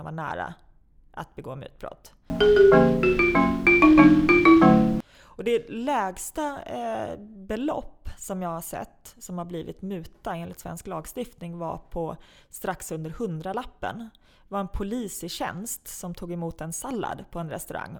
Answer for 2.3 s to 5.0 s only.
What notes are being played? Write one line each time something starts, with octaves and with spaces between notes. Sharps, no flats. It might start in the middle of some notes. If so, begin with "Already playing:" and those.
Already playing: F3 A#3 C#4
G#4
G4
D3 F3 A#3 C#4
F#4
F4
F#3 A#3 C#4
F4
D#4
D#3 G3 B3 D4 D#4
F4
E4
D3 F#3 A3 C#4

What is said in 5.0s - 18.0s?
Och det lägsta eh, belopp som jag har sett som har blivit muta enligt svensk lagstiftning var på strax under hundralappen. Det var en polis i tjänst som tog emot en sallad på en restaurang.